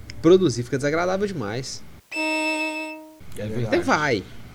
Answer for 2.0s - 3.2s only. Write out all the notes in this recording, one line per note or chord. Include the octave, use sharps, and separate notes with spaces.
D#4 E7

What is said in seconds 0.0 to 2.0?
produzir fica desagradável demais.